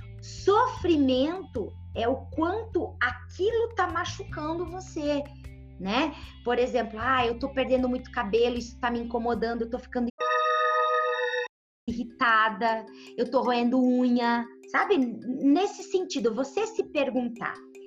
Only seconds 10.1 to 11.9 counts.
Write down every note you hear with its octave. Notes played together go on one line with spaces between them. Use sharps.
B4 D#5 A5 A#6